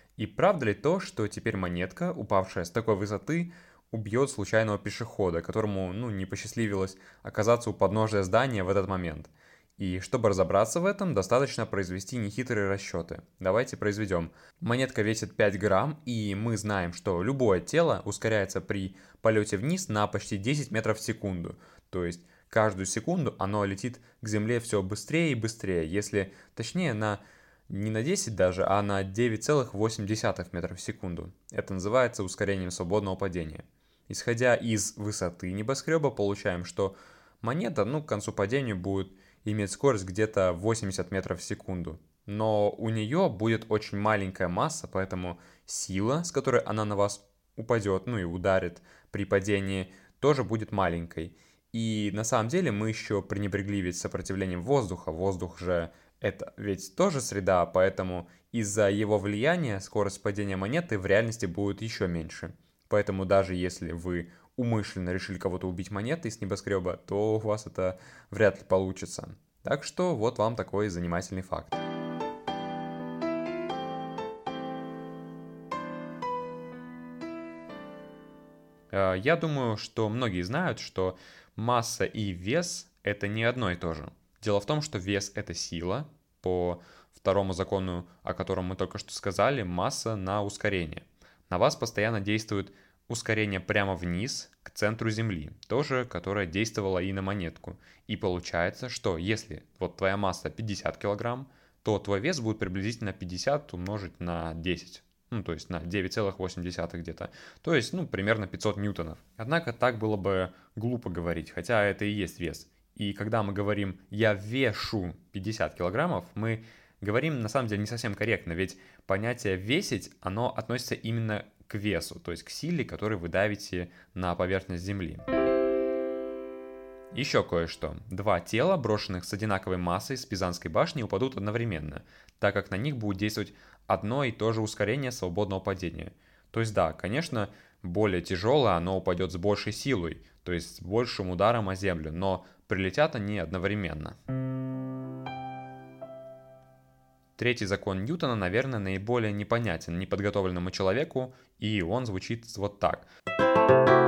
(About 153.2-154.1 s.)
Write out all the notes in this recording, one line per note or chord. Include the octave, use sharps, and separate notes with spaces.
E5
C4 E4 C5
A3
C3
E4 F#4 G4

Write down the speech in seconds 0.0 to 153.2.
И правда ли то, что теперь монетка, упавшая с такой высоты, убьет случайного пешехода, которому ну, не посчастливилось оказаться у подножия здания в этот момент– и чтобы разобраться в этом, достаточно произвести нехитрые расчеты. Давайте произведем. Монетка весит 5 грамм, и мы знаем, что любое тело ускоряется при полете вниз на почти 10 метров в секунду. То есть каждую секунду оно летит к Земле все быстрее и быстрее, если точнее на не на 10 даже, а на 9,8 метров в секунду. Это называется ускорением свободного падения. Исходя из высоты небоскреба, получаем, что монета, ну, к концу падения будет иметь скорость где-то 80 метров в секунду. Но у нее будет очень маленькая масса, поэтому сила, с которой она на вас упадет, ну и ударит при падении, тоже будет маленькой. И на самом деле мы еще пренебрегли ведь сопротивлением воздуха. Воздух же это ведь тоже среда, поэтому из-за его влияния скорость падения монеты в реальности будет еще меньше. Поэтому даже если вы умышленно решили кого-то убить монетой с небоскреба, то у вас это вряд ли получится. Так что вот вам такой занимательный факт. Э, я думаю, что многие знают, что масса и вес— это не одно и то же. Дело в том, что вес— это сила, по второму закону, о котором мы только что сказали, масса на ускорение. На вас постоянно действует ускорение прямо вниз, к центру Земли, тоже, которое действовало и на монетку. И получается, что если вот твоя масса 50 килограмм, то твой вес будет приблизительно 50 умножить на 10 ну, то есть на 9,8 где-то, то есть, ну, примерно 500 ньютонов. Однако так было бы глупо говорить, хотя это и есть вес. И когда мы говорим «я вешу 50 килограммов», мы говорим на самом деле не совсем корректно, ведь понятие «весить», оно относится именно к весу, то есть к силе, которую вы давите на поверхность Земли. Еще кое-что. Два тела, брошенных с одинаковой массой с Пизанской башни, упадут одновременно, так как на них будет действовать одно и то же ускорение свободного падения. То есть да, конечно, более тяжелое оно упадет с большей силой, то есть с большим ударом о землю, но прилетят они одновременно. Третий закон Ньютона, наверное, наиболее непонятен неподготовленному человеку, и он звучит вот так.